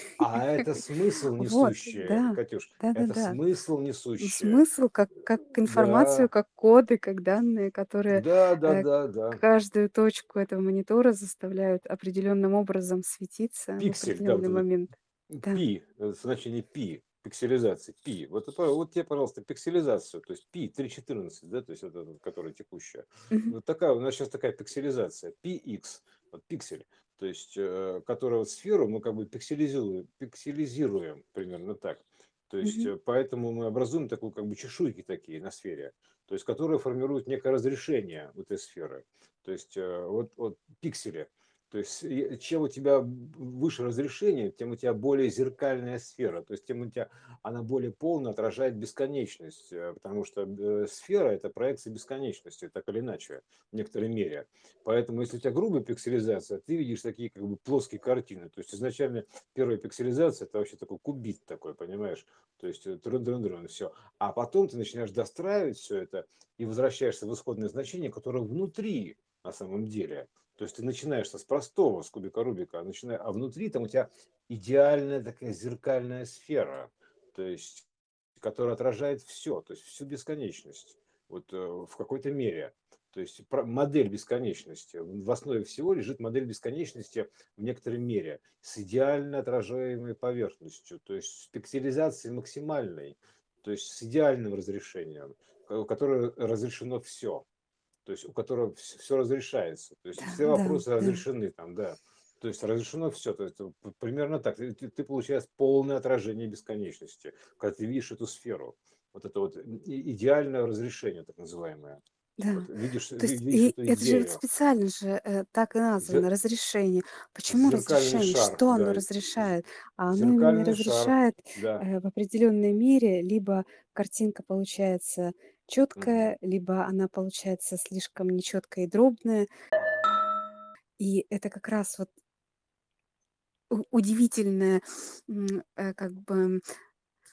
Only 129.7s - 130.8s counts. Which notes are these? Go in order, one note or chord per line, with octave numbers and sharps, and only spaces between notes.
D#5
E6